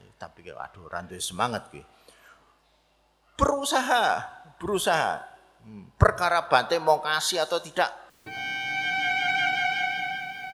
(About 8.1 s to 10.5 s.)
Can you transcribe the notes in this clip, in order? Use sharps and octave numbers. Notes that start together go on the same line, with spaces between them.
F#5 G5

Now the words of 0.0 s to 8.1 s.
tapi aduh orang duwe semangat ki. Berusaha, berusaha perkara Bante mau kasih atau tidak